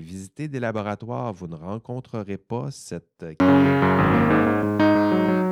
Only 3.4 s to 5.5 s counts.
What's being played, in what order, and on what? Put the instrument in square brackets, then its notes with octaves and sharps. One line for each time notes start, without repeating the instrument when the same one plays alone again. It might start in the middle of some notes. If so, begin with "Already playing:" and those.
Already playing: [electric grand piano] F#2 C#4
C#3
C#3
F#2
G#1
A#3
G#2
G#2
G#2
G#2 D#4
G#2
F#3
F#3